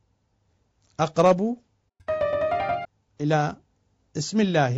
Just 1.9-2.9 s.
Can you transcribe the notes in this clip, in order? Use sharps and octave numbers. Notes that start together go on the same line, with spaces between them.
D#5
D5
D5
D#5
F5
G5
F5